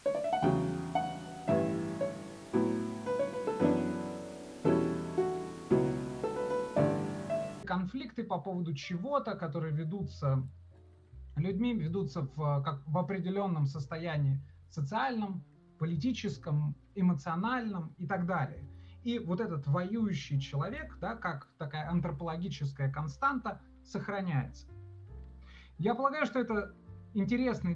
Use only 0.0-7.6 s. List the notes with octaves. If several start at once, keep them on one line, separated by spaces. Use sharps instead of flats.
C#5
D5
E5
F#5
E2 C#3 F#3 G5
F#5
A1 G2 E3 E5
C#5
A2 F#3 B3 E4
B4
C#5
B4
A4
F#2 E3 B3 D4 B4
E2 B2 G3 C#4 E4 A4
F#4
C#2 B2 F#3 B3 E4
A4
B4
B4
A1 G2 D3 D5
E5